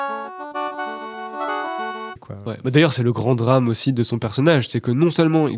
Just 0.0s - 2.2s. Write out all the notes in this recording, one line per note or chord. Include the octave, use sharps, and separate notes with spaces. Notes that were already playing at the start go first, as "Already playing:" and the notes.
Already playing: C#4 C#5
A3
F#4
D4
D4 F#4 D5
D4
F#4 F#5
A3
A3
F#4
D4
E5
F#4 G#4 F#5
E4
A3
A3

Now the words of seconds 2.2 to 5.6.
Quoi. Ouais. Bah, D'ailleurs, c'est le grand drame aussi de son personnage, c'est que non seulement ils